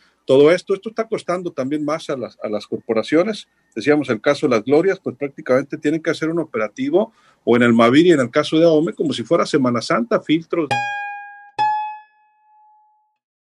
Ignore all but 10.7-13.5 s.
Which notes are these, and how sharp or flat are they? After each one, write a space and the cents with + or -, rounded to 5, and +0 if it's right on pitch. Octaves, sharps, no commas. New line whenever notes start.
G#5 -30
G#5 +45